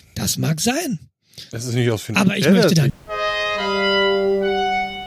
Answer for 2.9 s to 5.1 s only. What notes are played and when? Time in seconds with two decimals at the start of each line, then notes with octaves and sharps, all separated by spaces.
3.09 G#4 C5 D#5
3.57 G3 F5 B5
4.42 F#5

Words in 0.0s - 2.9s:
Das mag sein. Das ist nicht aus Aber ich finanzieller möchte da Sicht.